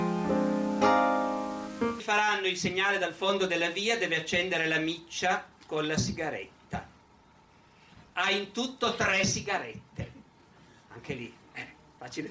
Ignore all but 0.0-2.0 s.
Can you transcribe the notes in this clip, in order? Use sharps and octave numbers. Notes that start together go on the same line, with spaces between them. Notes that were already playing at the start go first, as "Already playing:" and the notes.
Already playing: F3 G#3 G5 C6 D#6
D4
G#3 C4
C4 D#4 G#4 D5 F5 A#5
A#3